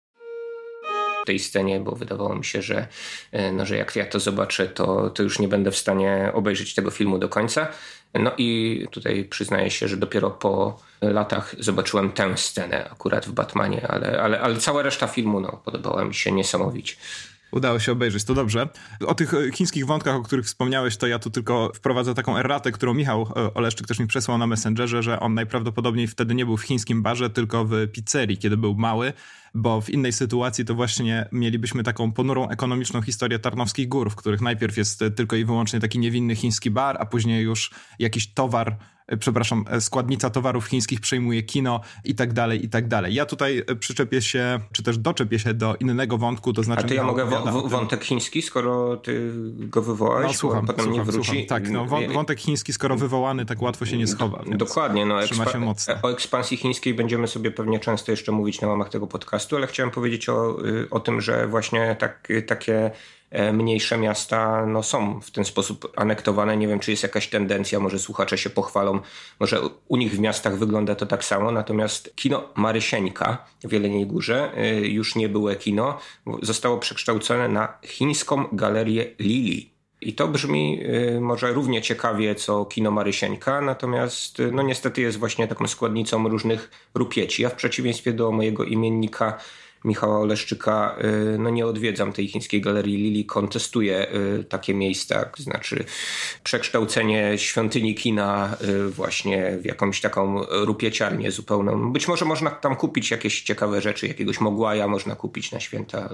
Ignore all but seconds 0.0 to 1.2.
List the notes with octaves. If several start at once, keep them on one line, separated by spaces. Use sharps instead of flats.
A#4
G#4 D#5